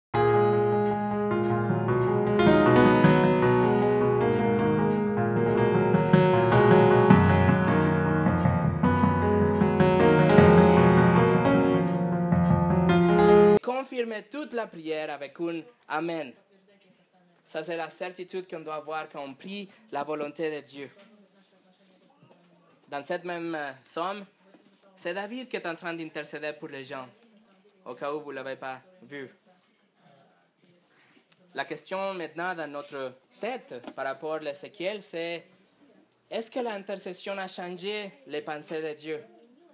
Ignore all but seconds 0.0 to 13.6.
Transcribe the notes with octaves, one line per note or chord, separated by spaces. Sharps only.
A#2 G#4
G#3
G#3
G#3
G#3
G#3
A#2 F4
A#2
F#3
B2
G#3
G#3
F4
F#3 D#4
B2
B3
F#3
F#3
F#3
B2
G#3
G#3
B2
G#2 A#3
G#2 A#3
D#3 A#3
G#3 A#3
G#3
A#3
A#2
F#3 A#3
G#3
B2 A#3
F#3
F#3
F#3
A#2
B2 G#3
F#3
B2
F#2
F#3
F#2
D#3 A#3
D#3
D#3
F2
F2
F2
F#2 B3
F#2
G#3
F#3
F#3
F#3
D#3 A#3
F#3
G#3
F2
F#3
B2
B2
B2 A#3
F#3
C#4
F#3
F3
F3
F3
F2
F2
F#3
F3 F4
G#3
G#4
G#3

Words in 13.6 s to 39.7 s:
confirmer toute la prière avec un Amen. Ça, c'est la certitude qu'on doit avoir quand on prie la volonté de Dieu. Dans cette même euh, somme, c'est David qui est en train d'intercéder pour les gens, au cas où vous ne l'avez pas vu. La question maintenant dans notre tête par rapport à l'Ézéchiel, c'est est-ce que l'intercession a changé les pensées de Dieu?